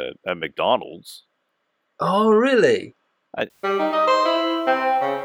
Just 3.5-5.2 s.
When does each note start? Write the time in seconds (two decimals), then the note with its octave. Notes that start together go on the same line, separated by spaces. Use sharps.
3.63 G3
3.79 D#4
3.92 D#5
4.07 C5
4.25 E4
4.66 C4
5.01 C#3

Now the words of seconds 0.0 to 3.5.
at, at McDonald's. Oh, really? I,